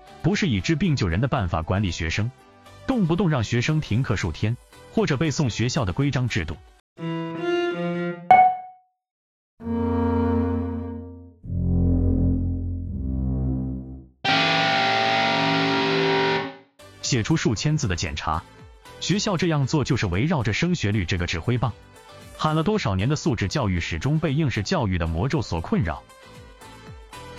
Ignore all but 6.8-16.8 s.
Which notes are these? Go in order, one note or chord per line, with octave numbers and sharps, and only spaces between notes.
E3
F4
F3
F#5
F2 A#3
F1
C2
C#4 G4